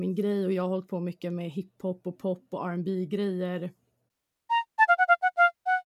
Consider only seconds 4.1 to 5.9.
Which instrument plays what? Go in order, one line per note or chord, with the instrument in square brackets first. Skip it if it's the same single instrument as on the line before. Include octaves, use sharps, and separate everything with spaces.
[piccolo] A#5
A5
F5
F#5
F5
F#5
F5
F#5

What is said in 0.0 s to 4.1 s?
min grej. Och jag har hållit på mycket med hiphop och pop och R&B grejer